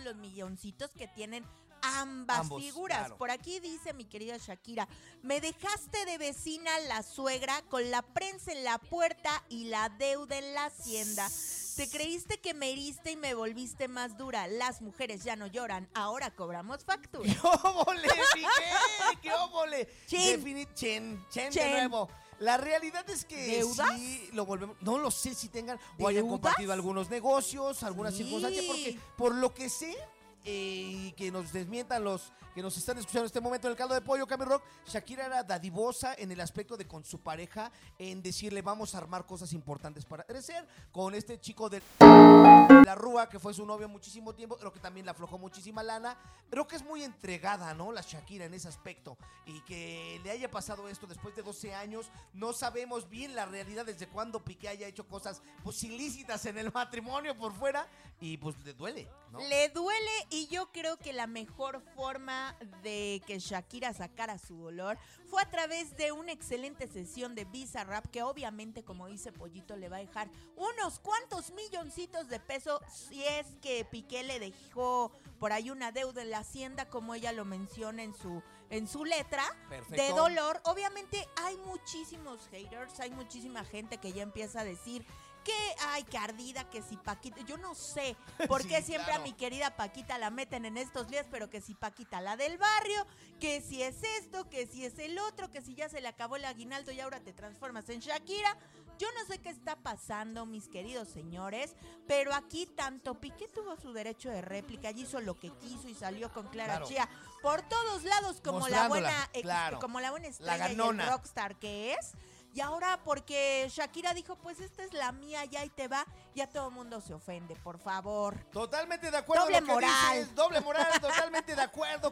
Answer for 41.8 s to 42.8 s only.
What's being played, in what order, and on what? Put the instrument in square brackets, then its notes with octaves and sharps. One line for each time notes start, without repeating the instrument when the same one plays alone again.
[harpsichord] A#1 [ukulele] G#4 E5 A#5
[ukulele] G#5
C#4 C5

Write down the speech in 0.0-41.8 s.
los milloncitos que tienen ambas Ambos, figuras. claro. Por aquí dice mi querida Shakira, me dejaste de vecina la suegra con la prensa en la puerta y la deuda en la hacienda. Te creíste que me heriste y me volviste más dura. Las mujeres ya no lloran, ahora cobramos factura. ¡Qué óvole, Miguel! ¡Qué óvole! Defini- chen, chen, de Chen. nuevo. La realidad es que ¿Deudas? sí lo volvemos. No lo sé si tengan o hayan ¿Deudas? compartido algunos negocios, algunas Sí. circunstancias, porque por lo que sé. Y que nos desmientan los que nos están escuchando en este momento en el caldo de pollo, Cami Rock. Shakira era dadivosa en el aspecto de con su pareja, en decirle vamos a armar cosas importantes para crecer. Con este chico de